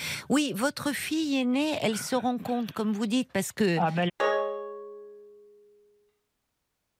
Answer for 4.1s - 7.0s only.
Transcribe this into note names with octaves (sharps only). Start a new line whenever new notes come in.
G#3 C#5